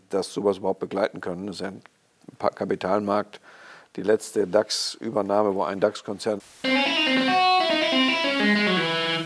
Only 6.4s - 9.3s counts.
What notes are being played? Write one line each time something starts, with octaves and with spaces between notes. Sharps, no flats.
C4
C#4
E4
D#4
C4
C4
F#4
E4
D#4
E4
C4
E4
C#4
G#3
G#3
F#3
E3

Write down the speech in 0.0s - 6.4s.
das sowas überhaupt begleiten können. Das ist ein Kapitalmarkt. Die letzte DAX-Übernahme, wo ein DAX-Konzern